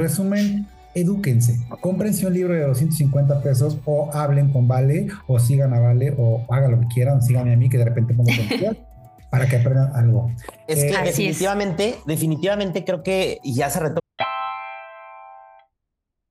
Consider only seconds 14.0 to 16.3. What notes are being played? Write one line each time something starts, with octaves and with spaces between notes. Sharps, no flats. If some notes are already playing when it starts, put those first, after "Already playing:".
E5 G5 A5 C6 E6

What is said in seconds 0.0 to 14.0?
resumen, edúquense, cómprense un libro de 250 pesos o hablen con Vale o sigan a Vale o hagan lo que quieran, síganme a mí que de repente pongo para que aprendan algo. Es que eh, definitivamente, definitivamente creo que, y hace rato